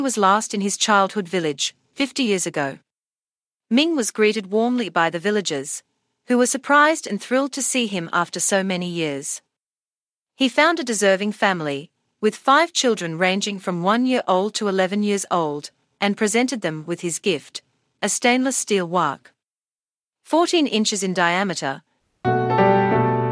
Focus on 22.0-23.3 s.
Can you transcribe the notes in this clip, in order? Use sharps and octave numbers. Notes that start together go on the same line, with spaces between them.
B2 A3 F#4
A4
G3 G4
B2 G3 A3 A4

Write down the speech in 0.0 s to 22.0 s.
was last in his childhood village, 50 years ago. Ming was greeted warmly by the villagers, who were surprised and thrilled to see him after so many years. He found a deserving family, with five children ranging from one year old to 11 years old, and presented them with his gift a stainless steel wok. 14 inches in diameter,